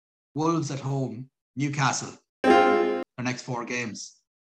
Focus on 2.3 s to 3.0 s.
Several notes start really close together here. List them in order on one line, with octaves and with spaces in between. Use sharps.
C4 G#3 F4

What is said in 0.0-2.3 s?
Wolves at home, Newcastle.